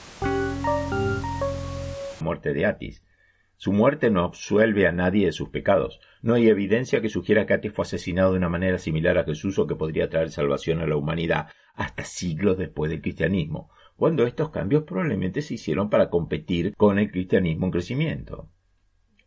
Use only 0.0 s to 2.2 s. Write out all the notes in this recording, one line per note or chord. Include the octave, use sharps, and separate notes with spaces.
F1 C#4 G4 F#6
D5 A#5
G#2 G4 F6
A#5
C#5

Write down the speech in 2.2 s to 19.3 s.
muerte de Atis. Su muerte no absuelve a nadie de sus pecados. No hay evidencia que sugiera que Atis fue asesinado de una manera similar a Jesús o que podría traer salvación a la humanidad hasta siglos después del cristianismo cuando estos cambios probablemente se hicieron para competir con el cristianismo en crecimiento.